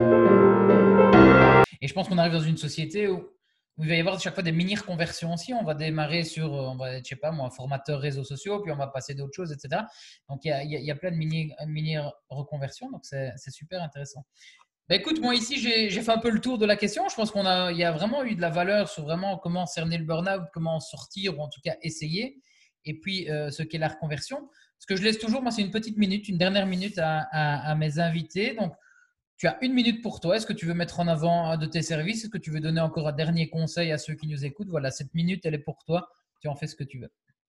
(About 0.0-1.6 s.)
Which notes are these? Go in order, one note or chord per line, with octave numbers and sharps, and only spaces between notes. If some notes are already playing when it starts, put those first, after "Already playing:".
Already playing: A#2 C5 D#5
A4 C5
G3
G4 A#4
G3 A4 C5
A#4
A4 C5
C2
A#4
C5
G4 A#4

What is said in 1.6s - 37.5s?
Et je pense qu'on arrive dans une société où il va y avoir chaque fois des mini-reconversions aussi. On va démarrer sur, euh, on va être, je sais pas moi, formateur réseaux sociaux, puis on va passer d'autres choses, etc. Donc, il y a, il y a plein de mini-reconversions. donc, c'est super intéressant. Ben, écoute, moi ici, j'ai fait un peu le tour de la question. Je pense qu'on a, il y a vraiment eu de la valeur sur vraiment comment cerner le burn-out, comment sortir, ou en tout cas essayer. Et puis, euh, ce qu'est la reconversion. Ce que je laisse toujours, moi, c'est une petite minute, une dernière minute à, à, à mes invités. Donc, tu as une minute pour toi. Est-ce que tu veux mettre en avant de tes services? Est-ce que tu veux donner encore un dernier conseil à ceux qui nous écoutent? Voilà, cette minute, elle est pour toi. Tu en fais ce que tu veux.